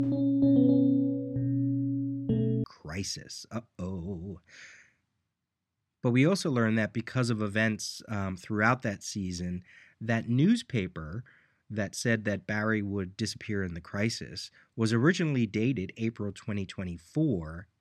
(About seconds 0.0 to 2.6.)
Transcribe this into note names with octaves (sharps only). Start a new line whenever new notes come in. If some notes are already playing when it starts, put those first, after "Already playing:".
Already playing: B2 C#4
C#4
B2 C#4
B3
C#4
B2
B2 A3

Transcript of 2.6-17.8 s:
crisis. Uh oh. But we also learn that because of events um, throughout that season, that newspaper that said that Barry would disappear in the crisis was originally dated April 2024